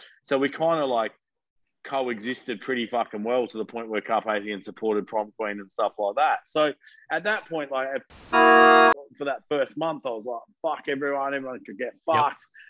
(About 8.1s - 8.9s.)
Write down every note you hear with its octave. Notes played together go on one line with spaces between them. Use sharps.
A#3 E4 F#4 D#6 F6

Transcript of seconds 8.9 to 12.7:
for that first month, I was like, fuck everyone, everyone could get fucked.